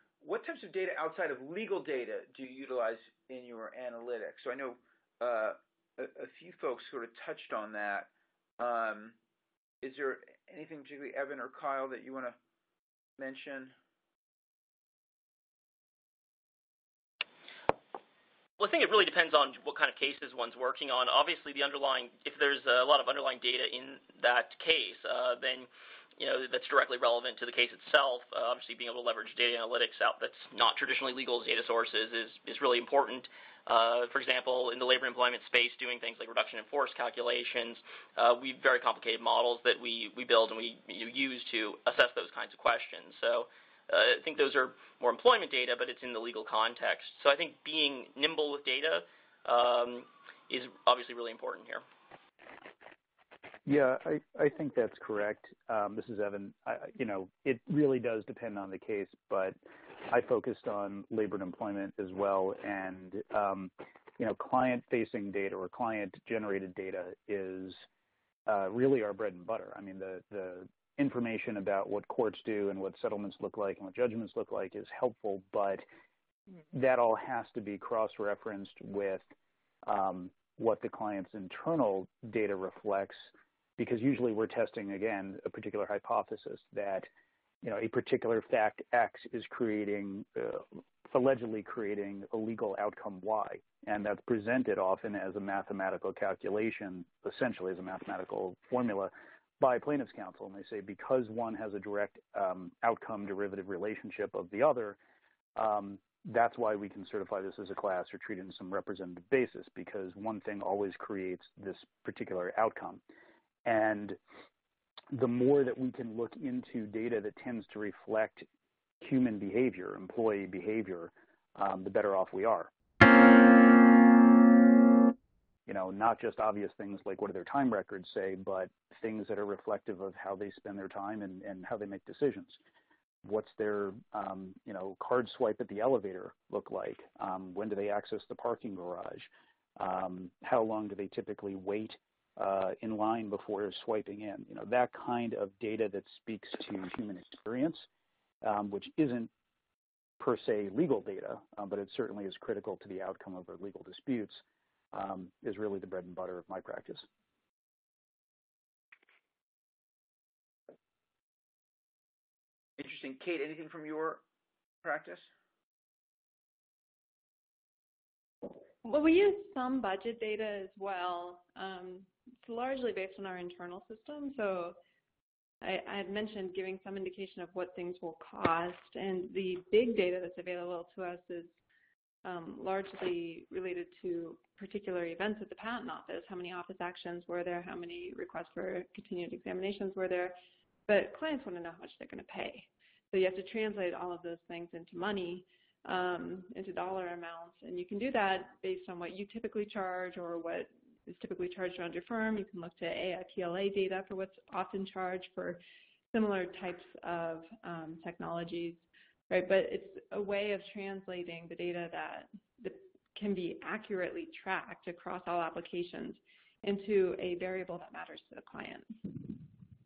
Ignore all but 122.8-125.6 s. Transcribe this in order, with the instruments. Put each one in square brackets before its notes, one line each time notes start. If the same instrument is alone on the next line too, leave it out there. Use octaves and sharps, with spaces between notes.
[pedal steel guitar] A#3 C4 C#4 F4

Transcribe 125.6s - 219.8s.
You know, not just obvious things like what do their time records say, but things that are reflective of how they spend their time and, and how they make decisions. What's their, um, you know, card swipe at the elevator look like? Um, when do they access the parking garage? Um, how long do they typically wait uh, in line before swiping in. You know, that kind of data that speaks to human experience, um, which isn't per se legal data, um, but it certainly is critical to the outcome of our legal disputes, um, is really the bread and butter of my practice. Interesting. Kate, anything from your practice? Well, we use some budget data as well. Um, it's largely based on our internal system. So I, had mentioned giving some indication of what things will cost, and the big data that's available to us is um, largely related to particular events at the patent office. How many office actions were there? How many requests for continued examinations were there? But clients want to know how much they're going to pay. So you have to translate all of those things into money, um, into dollar amounts, and you can do that based on what you typically charge or what is typically charged around your firm. You can look to AIPLA data for what's often charged for similar types of um, technologies, right? But it's a way of translating the data that, that can be accurately tracked across all applications into a variable that matters to the client.